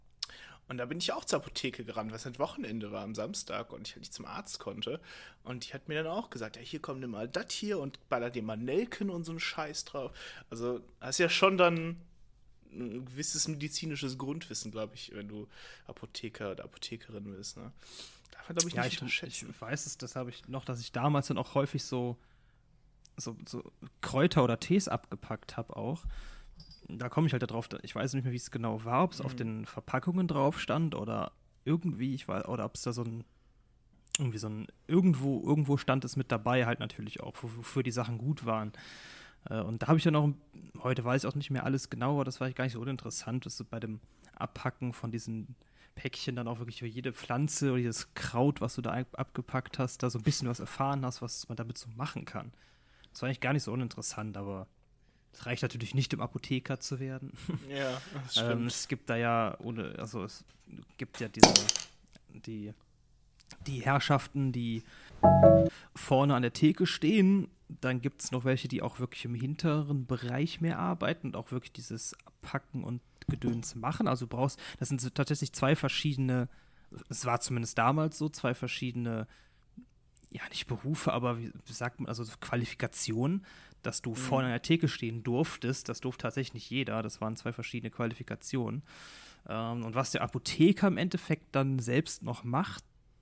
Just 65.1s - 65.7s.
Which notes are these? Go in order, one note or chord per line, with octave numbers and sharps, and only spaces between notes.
F#1 E5 G#5
E3 C#5 E5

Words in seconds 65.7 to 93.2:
vorne an der Theke stehen. Dann gibt es noch welche, die auch wirklich im hinteren Bereich mehr arbeiten und auch wirklich dieses Packen und Gedöns machen. Also du brauchst, das sind tatsächlich zwei verschiedene, es war zumindest damals so, zwei verschiedene, ja nicht Berufe, aber wie sagt man, also Qualifikationen dass du mhm. vorne an der Theke stehen durftest. Das durfte tatsächlich nicht jeder. Das waren zwei verschiedene Qualifikationen. Ähm, und was der Apotheker im Endeffekt dann selbst noch macht,